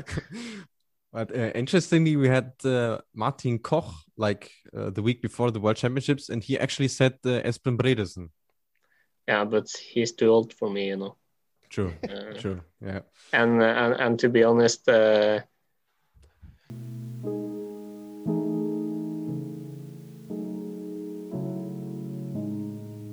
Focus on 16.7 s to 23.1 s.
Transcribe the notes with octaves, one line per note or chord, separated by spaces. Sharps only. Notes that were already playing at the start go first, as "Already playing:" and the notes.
Already playing: B2 A3 E4
G#3 D#4 G#4
E3 A3 D#4 G#4
C#3 E3 A3
F#3 A3 D#4 G#4
C#3 F#3 A3 E4
A2 G#3 D#4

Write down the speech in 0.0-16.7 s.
But uh, interestingly, we had uh, Martin Koch like uh, the week before the World Championships, and he actually said uh, Espen Bredesen. Yeah, but he's too old for me, you know. True, uh, true, yeah. And, uh, and and to be honest, uh,